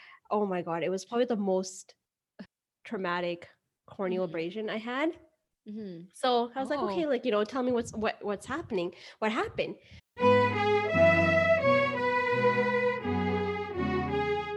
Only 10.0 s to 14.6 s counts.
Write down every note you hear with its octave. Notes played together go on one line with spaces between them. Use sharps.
G#2 G#3 B3 B4
G#4
F#2 E3 B3 E5
B2 B3 C#5
B4
B2 G#3 B3
F#2 F#3 B3 G#4
E2 C#3 G#3 B3 F#4
G#4